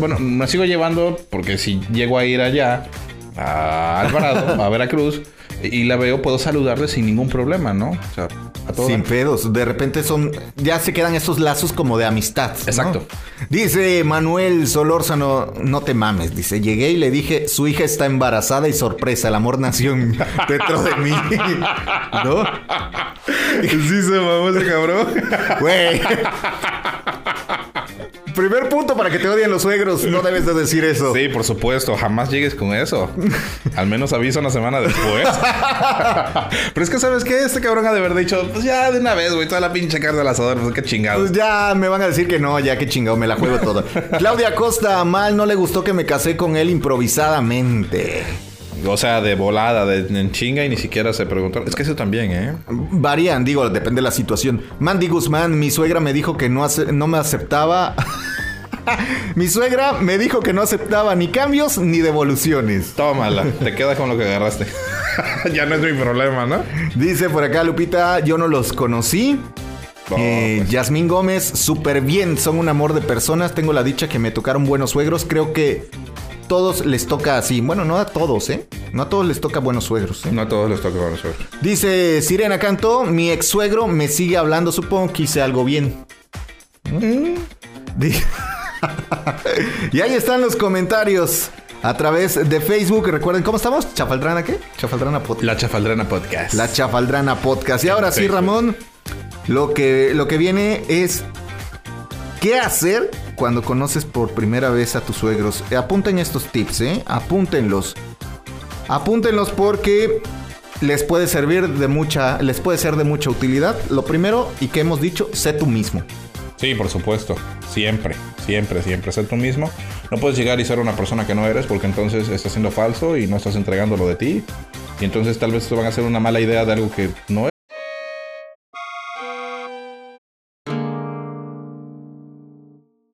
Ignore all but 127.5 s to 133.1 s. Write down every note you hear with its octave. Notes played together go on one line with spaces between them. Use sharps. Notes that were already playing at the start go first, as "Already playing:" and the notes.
C#5 D#5
F5 C#6 D#6
B3 G5
D3 G#3 A#3